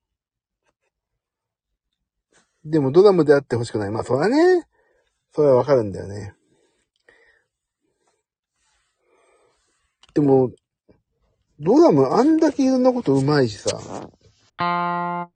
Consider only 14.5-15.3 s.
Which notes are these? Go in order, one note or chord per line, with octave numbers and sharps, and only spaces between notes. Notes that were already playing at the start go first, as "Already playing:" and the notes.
F3